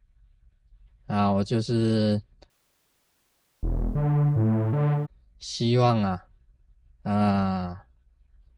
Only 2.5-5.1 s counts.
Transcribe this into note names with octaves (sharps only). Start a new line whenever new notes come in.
E1
D3
A2
D3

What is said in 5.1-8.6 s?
希望啊啊，